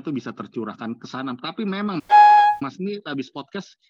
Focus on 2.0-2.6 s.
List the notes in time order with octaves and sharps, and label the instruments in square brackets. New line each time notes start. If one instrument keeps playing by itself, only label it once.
[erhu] G#5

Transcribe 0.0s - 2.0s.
tuh bisa tercurahkan ke sana. Tapi memang